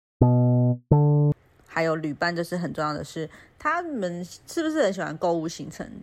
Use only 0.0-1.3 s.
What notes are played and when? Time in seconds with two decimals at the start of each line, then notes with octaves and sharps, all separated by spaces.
0.21 B2
0.91 D3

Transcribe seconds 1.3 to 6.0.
还有旅伴就是很重要的是，他们是不是很喜欢购物行程？